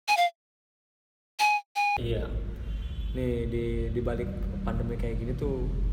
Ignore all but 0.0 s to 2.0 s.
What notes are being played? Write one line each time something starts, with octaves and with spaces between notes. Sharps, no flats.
G#5
F5
G#5
G#5